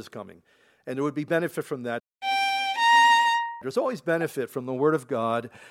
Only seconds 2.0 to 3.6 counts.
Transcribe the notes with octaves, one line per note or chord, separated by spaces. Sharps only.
G5
A#5